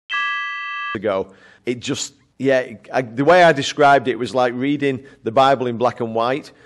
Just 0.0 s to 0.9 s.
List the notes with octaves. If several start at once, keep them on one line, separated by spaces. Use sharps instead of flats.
D6 G#6 B6 E7 G7